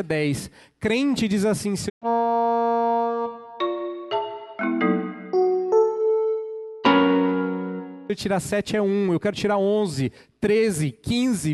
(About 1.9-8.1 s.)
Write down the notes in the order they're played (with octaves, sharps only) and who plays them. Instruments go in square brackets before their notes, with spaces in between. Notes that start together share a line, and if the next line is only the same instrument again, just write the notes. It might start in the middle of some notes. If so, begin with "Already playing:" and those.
[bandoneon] A#3
[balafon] F4 D5 C#6
G#4 E5 A5
G#3 B3 E4
F#3 A#3 D#4 A4
[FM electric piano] F#4
A4
[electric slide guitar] F#3 A#4 A#5 [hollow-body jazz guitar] C#4 B4 B5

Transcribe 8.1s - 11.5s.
eu tirar 7 é 1, eu quero tirar 11, 13, 15,